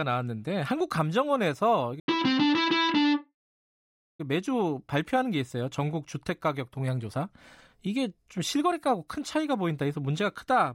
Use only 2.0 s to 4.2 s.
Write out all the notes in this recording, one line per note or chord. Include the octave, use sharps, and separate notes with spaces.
E4
C4
D4
E4
E4
D4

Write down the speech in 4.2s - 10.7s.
매주 발표하는 게 있어요. 전국 주택가격 동향조사. 이게 좀 실거래가하고 큰 차이가 보인다 해서 문제가 크다